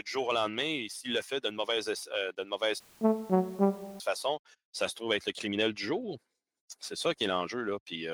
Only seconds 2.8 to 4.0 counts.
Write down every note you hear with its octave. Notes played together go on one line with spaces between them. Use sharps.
A3
F#3
G3